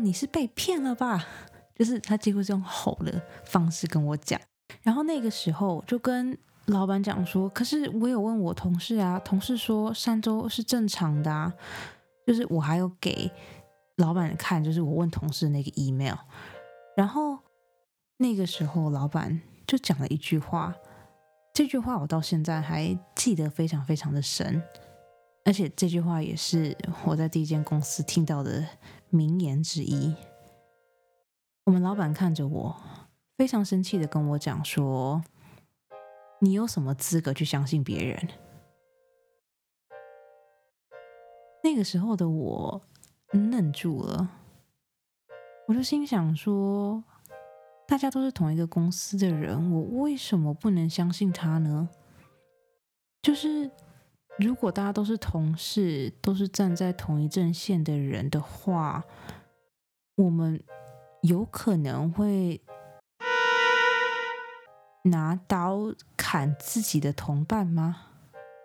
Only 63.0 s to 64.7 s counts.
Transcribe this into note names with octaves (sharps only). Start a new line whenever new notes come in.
A#4 B4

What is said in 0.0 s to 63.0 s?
你是被骗了吧？就是他几乎是用吼的方式跟我讲。然后那个时候就跟老板讲说，可是我有问我同事啊，同事说三周是正常的啊。就是我还有给 老板看，就是我问同事那个 email。然后那个时候老板就讲了一句话，这句话我到现在还记得非常非常的深。而且这句话也是我在第一间公司听到的名言之一。我们老板看着我，非常生气的跟我讲说：“你有什么资格去相信别人？”那个时候的我愣住了，我就心想说：“大家都是同一个公司的人，我为什么不能相信他呢？”就是。如果大家都是同事，都是站在同一阵线的人的话，我们有可能会